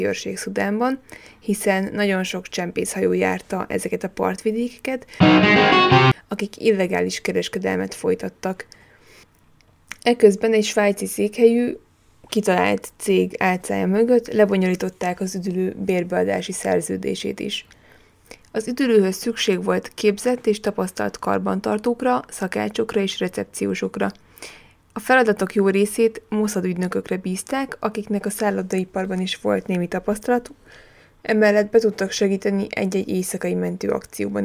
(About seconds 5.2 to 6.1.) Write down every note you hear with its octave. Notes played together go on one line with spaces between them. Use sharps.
F#3 D#4
G#3
G#3 C4
F#4
C3 G4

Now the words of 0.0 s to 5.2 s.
őrség Szudánban, hiszen nagyon sok csempészhajó járta ezeket a partvidékeket,